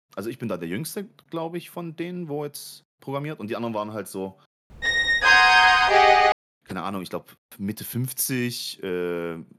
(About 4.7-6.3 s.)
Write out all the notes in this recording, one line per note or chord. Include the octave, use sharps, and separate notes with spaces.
A#6
F#5 A#5 C6 D#6 G6 G#6
G4 G#4 D#5 F#5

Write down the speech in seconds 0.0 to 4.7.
also ich bin da der Jüngste, glaube ich, von denen, wo jetzt programmiert. Und die anderen waren halt so,